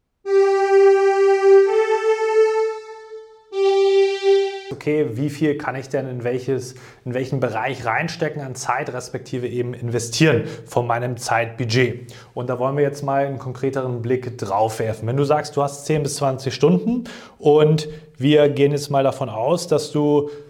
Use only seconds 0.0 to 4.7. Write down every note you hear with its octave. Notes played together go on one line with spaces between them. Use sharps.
G4
A4
G4